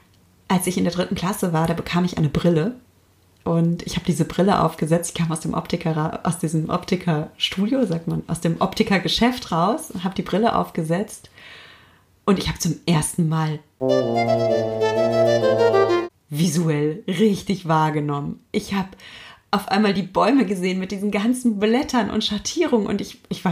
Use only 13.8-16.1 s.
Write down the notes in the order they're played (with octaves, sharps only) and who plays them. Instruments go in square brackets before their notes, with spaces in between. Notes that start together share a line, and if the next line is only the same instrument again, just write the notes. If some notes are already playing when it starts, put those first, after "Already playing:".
Already playing: [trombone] C3
[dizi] D5
[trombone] A#2
[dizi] F5
E5
E5
[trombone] A2 [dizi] D5
[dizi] A4
[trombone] A#2 [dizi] E5
[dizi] E5
D5
[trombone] A2 [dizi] C5
[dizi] A#4
G4
F4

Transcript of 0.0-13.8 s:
als ich in der dritten Klasse war, da bekam ich eine Brille und ich habe diese Brille aufgesetzt. Ich kam aus dem Optiker, aus diesem Optikerstudio, sagt man, aus dem Optikergeschäft raus, habe die Brille aufgesetzt und ich habe zum ersten Mal